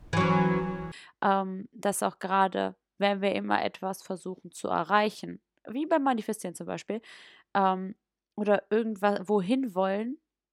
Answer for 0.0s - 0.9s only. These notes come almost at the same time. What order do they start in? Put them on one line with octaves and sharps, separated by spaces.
E3 F#3 C#4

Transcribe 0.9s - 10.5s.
ähm, dass auch gerade, wenn wir immer etwas versuchen zu erreichen, wie beim Manifestieren zum Beispiel, ähm, oder irgendwas wohin wollen,